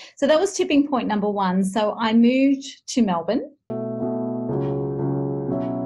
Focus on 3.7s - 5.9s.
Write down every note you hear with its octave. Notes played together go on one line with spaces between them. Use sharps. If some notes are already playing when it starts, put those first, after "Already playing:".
Already playing: B2 A3 E4
B2 A3 E4
C#2 C#3 F#3
C#2 C#3 F#3
B2 F#3 C#4 E4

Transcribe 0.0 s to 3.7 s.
So that was tipping point number one. So I moved to Melbourne.